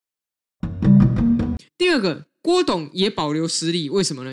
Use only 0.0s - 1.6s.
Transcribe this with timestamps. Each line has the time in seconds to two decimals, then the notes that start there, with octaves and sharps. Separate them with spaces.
0.63 F#2
0.82 C#3 G3
1.00 B2 E4
1.16 D2 A#3
1.39 D#2 B3